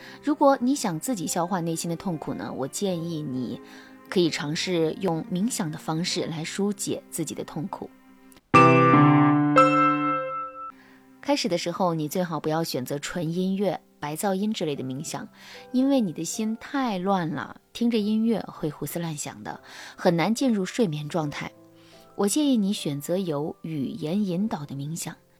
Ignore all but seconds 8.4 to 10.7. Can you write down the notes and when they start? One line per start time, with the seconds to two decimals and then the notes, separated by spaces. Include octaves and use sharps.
8.54 C3 E3 D6 E7
8.93 D3
9.56 C5 E6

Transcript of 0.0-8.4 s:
如果你想自己消化内心的痛苦呢，我建议你可以尝试用冥想的方式来疏解自己的痛苦。